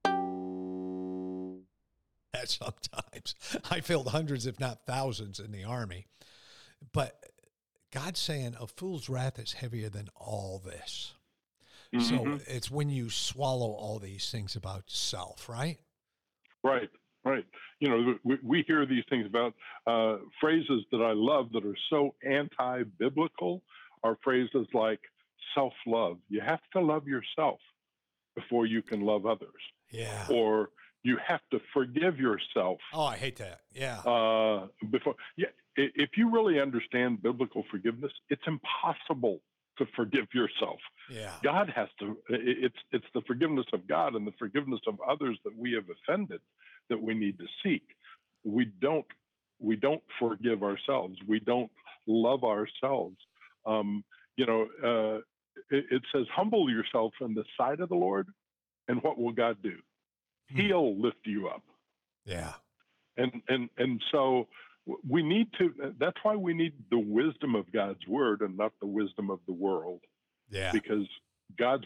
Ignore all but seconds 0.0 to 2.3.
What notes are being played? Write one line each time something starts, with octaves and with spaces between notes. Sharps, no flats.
F#2 G4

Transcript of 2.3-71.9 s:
that sometimes. I filled hundreds, if not thousands, in the Army. But God's saying a fool's wrath is heavier than all this. Mm-hmm. So it's when you swallow all these things about self, right? Right, right. You know, we, we hear these things about uh, phrases that I love that are so anti biblical are phrases like, self love. You have to love yourself before you can love others. Yeah. Or you have to forgive yourself. Oh, I hate that. Yeah. Uh, before, yeah, if you really understand biblical forgiveness, it's impossible to forgive yourself. Yeah. God has to. It's it's the forgiveness of God and the forgiveness of others that we have offended that we need to seek. We don't we don't forgive ourselves. We don't love ourselves. Um, you know, uh, it, it, says, "Humble yourself in the sight of the Lord, and what will God do? Hmm. He'll lift you up." Yeah. And and and so we need to that's why we need the wisdom of god's word and not the wisdom of the world yeah because god's